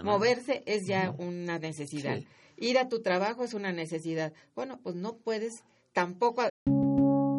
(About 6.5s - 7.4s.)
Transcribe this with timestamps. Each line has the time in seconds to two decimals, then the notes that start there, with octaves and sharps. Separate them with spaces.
6.67 C#3 G#3 C#4
6.83 C#4
6.98 C#4